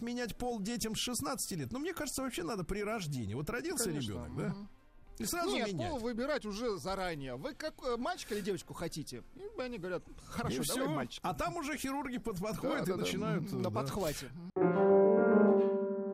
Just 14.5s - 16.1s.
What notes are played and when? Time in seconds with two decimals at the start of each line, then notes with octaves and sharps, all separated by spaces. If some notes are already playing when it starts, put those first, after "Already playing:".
14.56 F#3
14.61 F3
14.75 G3
14.90 G3
15.04 A3
15.17 A#3
15.31 G#3
15.46 G3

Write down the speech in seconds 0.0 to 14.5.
менять пол детям с 16 лет. Но мне кажется, вообще надо при рождении. Вот родился Конечно, ребенок, да? И сразу Нет, менять. пол выбирать уже заранее. Вы как э, мальчика или девочку хотите? И они говорят, хорошо, И давай всё. мальчик. А там уже хирурги под- подходят Да, и да, начинают... на да. подхвате.